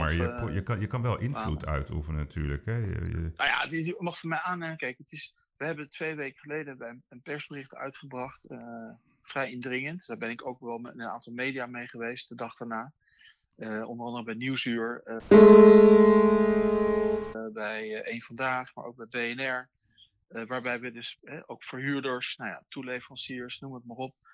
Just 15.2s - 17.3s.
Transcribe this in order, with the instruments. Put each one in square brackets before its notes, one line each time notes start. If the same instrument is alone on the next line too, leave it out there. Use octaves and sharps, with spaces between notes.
[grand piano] G#3 A3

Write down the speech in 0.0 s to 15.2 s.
maar je, eh, je, kan, je kan wel invloed uitoefenen natuurlijk. Hè? Je- je- Nou ja, die je mag van mij aannemen. Kijk, het is, we hebben twee weken geleden een, persbericht uitgebracht. eh, vrij indringend. Daar ben ik ook wel met een aantal media mee geweest de dag daarna. Eh, onder andere bij Nieuwsuur,